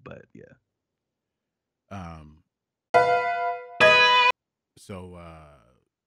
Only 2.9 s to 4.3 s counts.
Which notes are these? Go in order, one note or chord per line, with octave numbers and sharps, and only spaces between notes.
B4 F5
B4 D#5 G#6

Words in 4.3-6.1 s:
so uh,